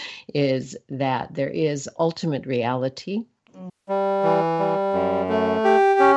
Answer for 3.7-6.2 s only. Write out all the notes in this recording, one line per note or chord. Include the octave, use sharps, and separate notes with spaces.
G3
E3
G3
F#2
A3
G4
C#4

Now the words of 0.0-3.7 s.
is that there is ultimate reality mm.